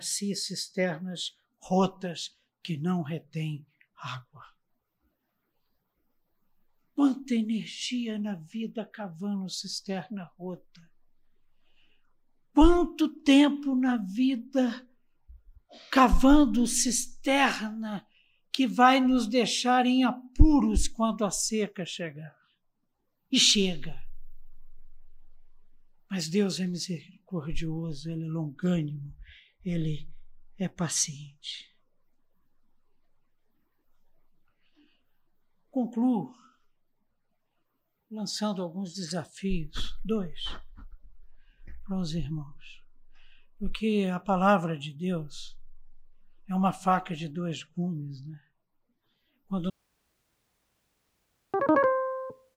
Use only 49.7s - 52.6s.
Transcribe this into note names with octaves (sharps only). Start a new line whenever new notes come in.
G4
C#5
D#4
C#5
C5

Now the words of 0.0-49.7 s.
si cisternas rotas que não retêm água. Quanta energia na vida cavando cisterna rota. Quanto tempo na vida cavando cisterna que vai nos deixar em apuros quando a seca chegar. E chega. Mas Deus é misericordioso, Ele é longânimo, Ele é paciente. Concluo lançando alguns desafios, dois, para os irmãos. Porque a palavra de Deus é uma faca de dois gumes, né? Quando